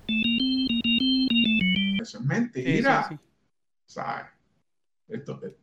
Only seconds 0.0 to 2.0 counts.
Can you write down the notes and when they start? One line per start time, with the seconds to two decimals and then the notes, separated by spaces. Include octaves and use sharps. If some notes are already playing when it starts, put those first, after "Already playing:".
0.09 A3
0.24 A#3
0.40 C4
0.70 A#3
0.84 A#3
1.00 C4
1.30 A#3
1.46 A3
1.61 F#3
1.76 G3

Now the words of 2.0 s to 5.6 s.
Eso es Sí, mentira. sí, sí. ¿sabes? Esto,